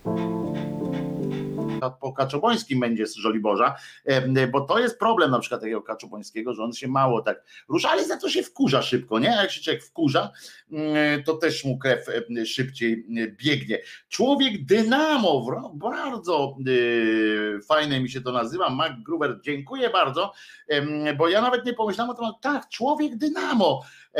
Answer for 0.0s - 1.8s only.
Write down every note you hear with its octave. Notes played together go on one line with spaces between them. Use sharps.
A2 F3 A3 E4
D3 F3 A3 D4
D3 F3 C4
D3 G3 B3
D3 A3 E4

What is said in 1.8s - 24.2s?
po Kaczobońskim będzie z Żoliborza, bo to jest problem na przykład takiego Kaczobońskiego, że on się mało tak rusza, ale za to się wkurza szybko, nie? Jak się człowiek wkurza, mm, to też mu krew szybciej biegnie. Człowiek dynamo, bardzo y, fajne mi się to nazywa, Mac Gruber, dziękuję bardzo, bo ja nawet nie pomyślałem o tym, tak, człowiek dynamo,